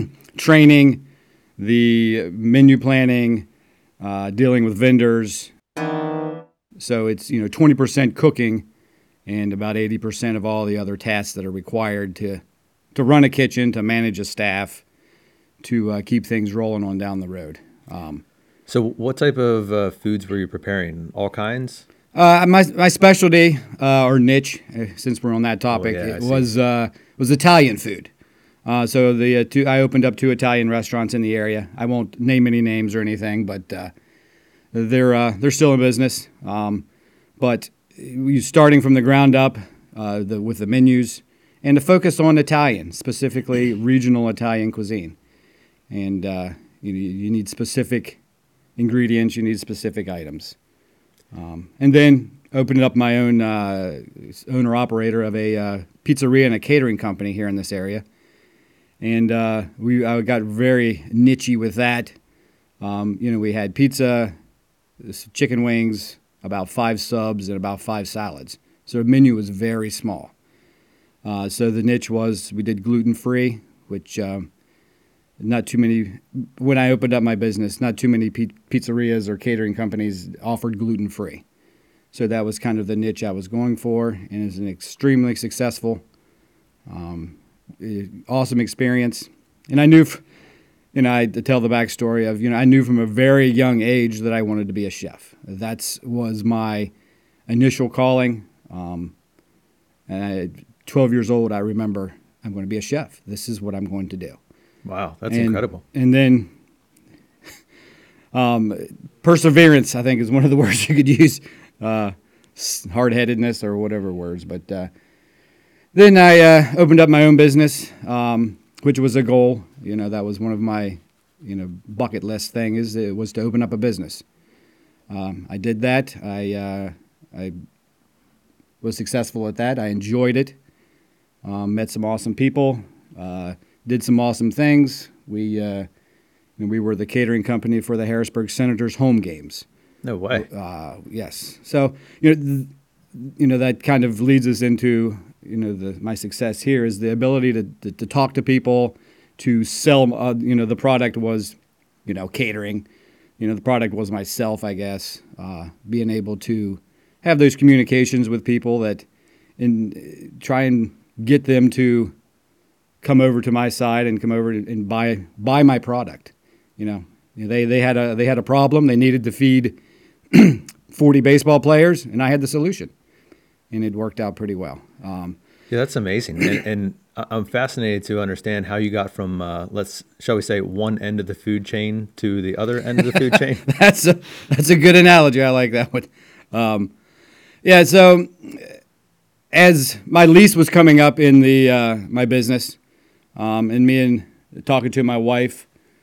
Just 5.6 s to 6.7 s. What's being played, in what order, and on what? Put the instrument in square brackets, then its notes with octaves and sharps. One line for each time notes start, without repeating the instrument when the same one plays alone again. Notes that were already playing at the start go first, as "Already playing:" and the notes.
[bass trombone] D#3 [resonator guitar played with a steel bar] E3 B3 D4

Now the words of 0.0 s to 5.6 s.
training the menu planning, uh, dealing with vendors.